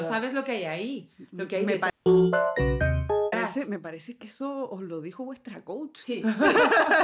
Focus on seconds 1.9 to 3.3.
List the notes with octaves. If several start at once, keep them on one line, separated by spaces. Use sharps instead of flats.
F3 F#4 A4
C5 D5 E5 A5 C6 F#6
B1 C#3 F#4 B4 A#6
D#2 C3 D#5 G6
G#4 D#5 G#5 A5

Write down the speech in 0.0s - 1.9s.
no sabes lo que hay ahí, lo que hay me detrás.